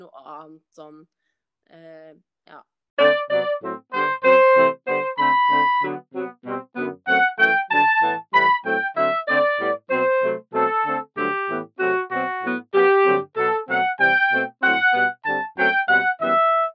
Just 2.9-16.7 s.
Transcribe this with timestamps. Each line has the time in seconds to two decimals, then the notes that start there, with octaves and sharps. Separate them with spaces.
2.98 D3 A3 C4 D5
3.29 C3 F#3 B3 D5
3.61 A2 F#3 A3 C4
3.92 G2 D3 G3 B3 C5
4.24 F#2 F#3 C4 C5
4.56 C3 E3 A3 C4
4.86 D3 G3 B3 C5
5.18 D3 A3 C4 B5
5.50 D3 A3 C4
5.82 D3 F#3 B3
6.12 C3 F#3 B3
6.44 B2 G3 C4
6.76 F#2 D3 F#3 B3
7.07 F#2 F#3 A3 C4 F#5
7.38 F#2 E3 A3 G5
7.70 G2 D3 F#3 A5
8.01 A2 E3 B3
8.33 A2 E3 G3 B5
8.65 A2 F#3 A3 C4 G5
8.96 D3 F#3 C4 E5
9.28 D3 A3 C4 D5
9.59 A2 G3 B3
9.90 B2 F#3 C4 C5
10.22 C3 F#3 A3
10.53 B2 F#3 A3 C4 A4
10.85 D3 A3 C4
11.16 G2 D3 F#3 A3 C4 G4
11.48 A2 E3 B3
11.79 C3 F#3 A3 C4 F#4
12.11 B2 F#3 C4 F#4
12.43 A2 F#3 B3
12.74 F#2 F#3 B3 G4
13.05 G2 D3 F#3 A3 C4
13.36 B2 F#3 B3 A4
13.68 B2 F#3 A3 C4 F#5
14.00 C3 E3 G3 C4 G5
14.31 B2 A3 C4
14.62 A2 F#3 A3 C4 F#5
14.94 B2 G3 B3
15.25 D3 G3 C4 A5
15.57 F#2 F#3 A3 C4 G5
15.88 B2 G3 C4 F#5
16.20 F#2 E3 G3 B3 E5